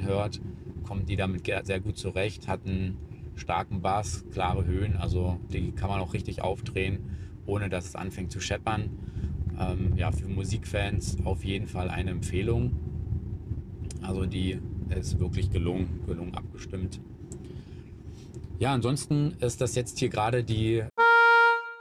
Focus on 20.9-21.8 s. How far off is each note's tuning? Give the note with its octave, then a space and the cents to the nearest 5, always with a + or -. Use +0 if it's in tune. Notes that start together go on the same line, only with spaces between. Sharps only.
A#4 +0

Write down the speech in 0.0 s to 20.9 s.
hört, kommt die damit sehr gut zurecht, hat einen starken Bass, klare Höhen, also die kann man auch richtig aufdrehen, ohne dass es anfängt zu scheppern. Ähm, ja, für Musikfans auf jeden Fall eine Empfehlung. Also die ist wirklich gelungen, gelungen abgestimmt. Ja, ansonsten ist das jetzt hier gerade die